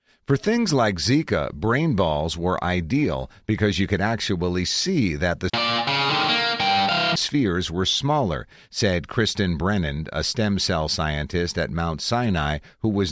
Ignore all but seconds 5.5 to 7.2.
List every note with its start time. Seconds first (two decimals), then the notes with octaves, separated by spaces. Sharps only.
5.54 A#2 D5
5.88 C#3
6.09 D3 D#3
6.29 A#3
6.60 G2 G5
6.89 E3 F5